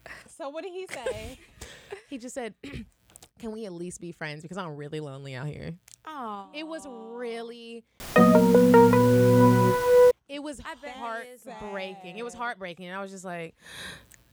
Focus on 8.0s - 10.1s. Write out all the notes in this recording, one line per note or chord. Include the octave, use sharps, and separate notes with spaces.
A#2 F#3 B3 D#5
A#4
B4
A#4
B4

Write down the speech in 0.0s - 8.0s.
so what did he say? he just said. Can we at least be friends? Because I'm really lonely out here. Oh. It was really,